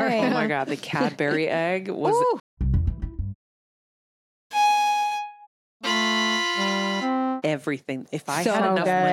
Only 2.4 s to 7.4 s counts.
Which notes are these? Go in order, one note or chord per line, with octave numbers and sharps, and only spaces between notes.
C2
E2
E3
E4
G2
G#5
A3 F4 B5
G3
C4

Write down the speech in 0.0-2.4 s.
say. Oh my god, the Cadbury egg was Ooh.